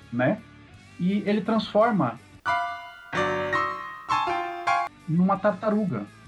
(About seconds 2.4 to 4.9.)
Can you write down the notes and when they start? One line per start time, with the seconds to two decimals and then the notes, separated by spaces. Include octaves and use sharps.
2.46 F5 B5 D6 F#6
3.13 G1 F#3 D5
3.53 C6 C#6 D#6 E6 A#6
4.09 G#5 A5 C6 C#6 E6
4.27 F4 G5
4.67 F5 G5 G#5 C6 C#6